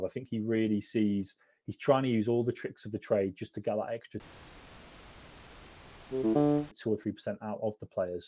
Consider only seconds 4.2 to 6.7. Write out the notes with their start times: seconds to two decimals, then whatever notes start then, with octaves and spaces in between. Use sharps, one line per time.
6.12 C3
6.23 A2
6.35 D3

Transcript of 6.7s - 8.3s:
two or three percent out of the players.